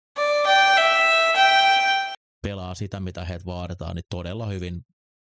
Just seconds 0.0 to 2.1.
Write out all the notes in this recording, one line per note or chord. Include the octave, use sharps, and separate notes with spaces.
D5
G5
E5
G5